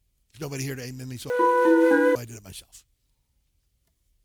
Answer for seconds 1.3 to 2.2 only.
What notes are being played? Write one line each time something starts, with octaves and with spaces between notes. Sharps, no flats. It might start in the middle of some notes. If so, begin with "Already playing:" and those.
Already playing: B4
F4
E4
D4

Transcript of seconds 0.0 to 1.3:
There's nobody here to amen me, so